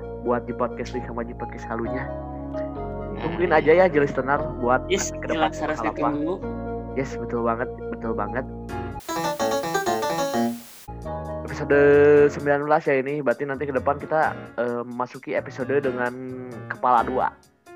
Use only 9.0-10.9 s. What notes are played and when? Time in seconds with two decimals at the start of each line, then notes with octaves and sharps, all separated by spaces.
9.09 E4
9.16 E3
9.24 D4
9.40 A2 C#4
9.51 C#4
9.63 E3
9.74 G4
9.86 A2 F4
10.02 D4
10.10 E3
10.18 C#4
10.34 A#2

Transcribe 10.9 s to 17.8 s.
Episode 19 ya ini, berarti nanti ke depan kita eh, memasuki episode dengan kepala dua.